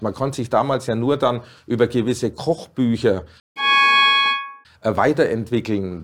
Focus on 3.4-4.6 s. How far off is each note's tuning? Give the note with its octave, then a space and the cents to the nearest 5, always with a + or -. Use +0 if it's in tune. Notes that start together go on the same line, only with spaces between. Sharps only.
G#5 +0 C#6 +0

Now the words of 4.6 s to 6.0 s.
weiterentwickeln.